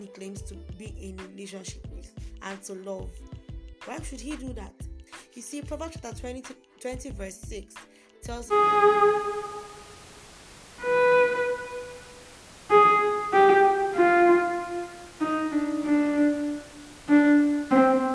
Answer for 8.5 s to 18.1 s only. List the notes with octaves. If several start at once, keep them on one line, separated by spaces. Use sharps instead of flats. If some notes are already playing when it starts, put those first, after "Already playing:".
Already playing: G#4
B4
G#4
G4
F4
D#4
D4
D4
D4
C4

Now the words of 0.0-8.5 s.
he claims to be in a relationship with and to love? Why should he do that? You see, Proverbs chapter 20, 20 verse 6 tells